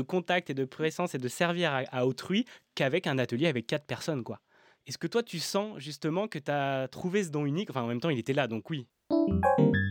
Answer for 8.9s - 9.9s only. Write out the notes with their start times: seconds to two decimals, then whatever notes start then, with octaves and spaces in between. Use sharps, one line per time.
9.11 D4 E4
9.27 F2 G3
9.43 C5 C#5 G5 G#5
9.58 D3 D#3 G3 A#3 C4 A#4
9.73 G2 G#6 A6